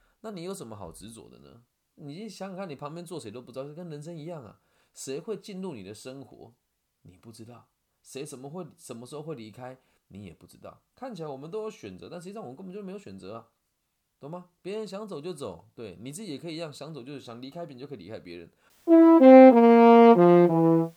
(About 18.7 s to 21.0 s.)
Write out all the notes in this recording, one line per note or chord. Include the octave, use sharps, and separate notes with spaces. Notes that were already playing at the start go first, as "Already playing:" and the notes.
E4
C4
A#3
F3
E3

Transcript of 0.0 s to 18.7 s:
那你有什么好执着的呢？你想想看，你旁边坐谁都不知道，就跟人生一样啊。谁会进入你的生活，你不知道；谁什么会什么时候会离开。你也不知道，看起来我们都有选择，但实际上我们根本就没有选择啊，懂吗？别人想走就走，对你自己也可以一样，想走就是想离开别人就可以离开别人，